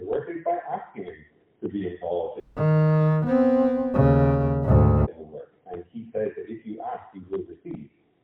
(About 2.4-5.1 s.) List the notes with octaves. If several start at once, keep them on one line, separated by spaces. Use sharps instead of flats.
D#3
B3 C4
D#2 C#3
D2 G#2